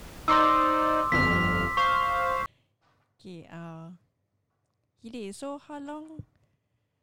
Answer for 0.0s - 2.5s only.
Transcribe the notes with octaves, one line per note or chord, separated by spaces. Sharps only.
D#4 C5 D5 C6 D6 E6
G1 F2 F6 B6
C5 F5 C#6